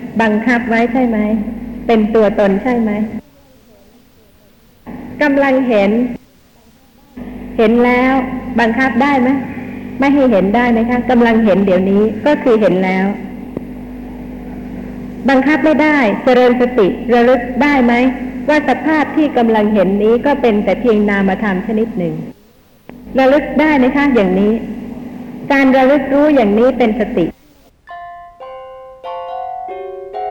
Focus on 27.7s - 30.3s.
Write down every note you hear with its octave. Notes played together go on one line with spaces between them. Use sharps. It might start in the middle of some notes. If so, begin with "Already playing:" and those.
F5 C6 A6
C5 G5 C6
C5 F5 A5 C6 C#6
F5 F#5
F#4 G4 C#5
G#4 C5 E5 F#5 G5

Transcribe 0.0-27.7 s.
บังคับไว้ใช่ไหมเป็นตัวตนใช่ไหมกำลังเห็นเห็นแล้วบังคับได้ไหมไม่ให้เห็นได้ไหมคะกำลังเห็นเดี๋ยวนี้ก็คือเห็นแล้วบังคับไม่ได้ เจริญสติระลึกได้ไหมว่าสภาพที่กำลังเห็นนี้ก็เป็นแต่เพียงนามธรรมชนิดหนึ่งระลึกได้ไหมคะอย่างนี้การระลึกรู้อย่างนี้เป็นสติ